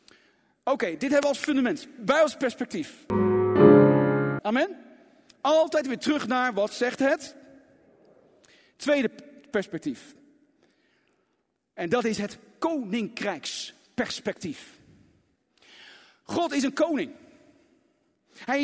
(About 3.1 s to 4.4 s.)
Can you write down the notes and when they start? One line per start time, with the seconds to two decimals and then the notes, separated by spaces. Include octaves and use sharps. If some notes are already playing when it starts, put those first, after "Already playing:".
Already playing: G#2 F#3 B3
3.56 C#3 F3 G#3 D4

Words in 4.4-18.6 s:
Amen. Altijd weer terug naar wat zegt het? Tweede perspectief. En dat is het koninkrijksperspectief. God is een koning. Hij